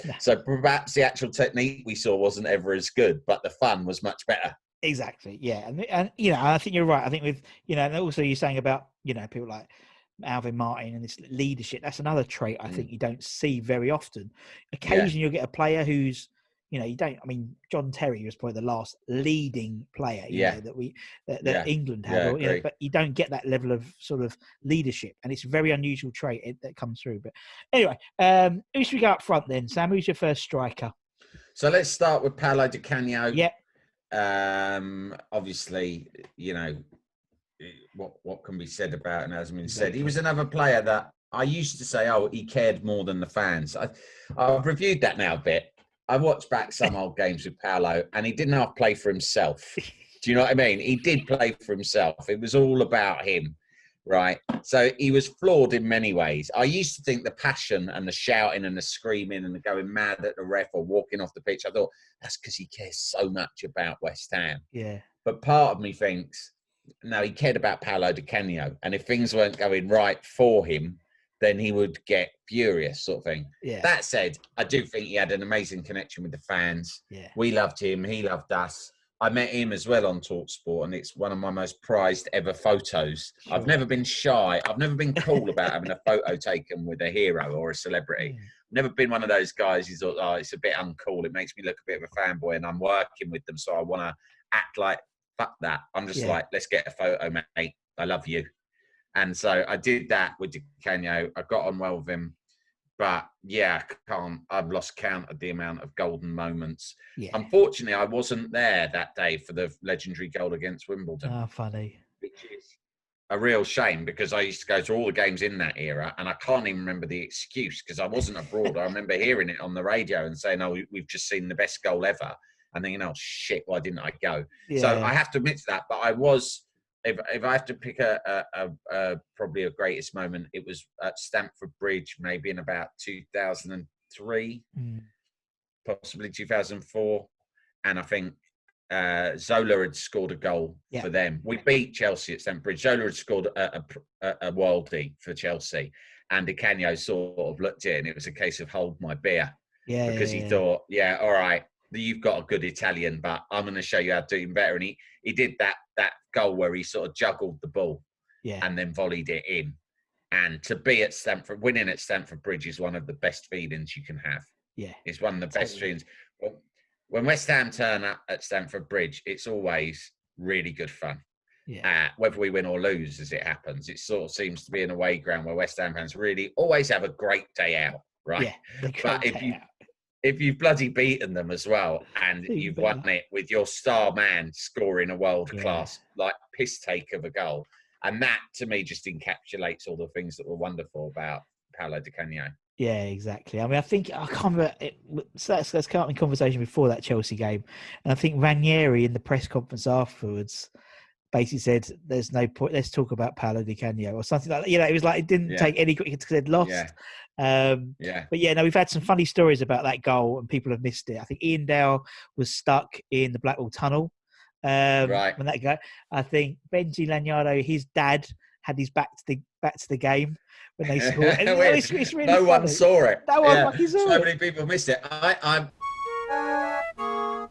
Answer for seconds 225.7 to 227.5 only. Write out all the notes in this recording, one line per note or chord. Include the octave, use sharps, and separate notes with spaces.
C#6
A#4
D4 C#5 G#5
E5
A#3 G#4 C#6